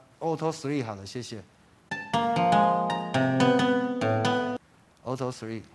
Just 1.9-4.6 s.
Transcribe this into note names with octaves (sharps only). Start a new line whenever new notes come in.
A5
A#3
F3
G#3
A#5
C3
B3
B3
A2
B3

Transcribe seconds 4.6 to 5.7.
，Auto Three。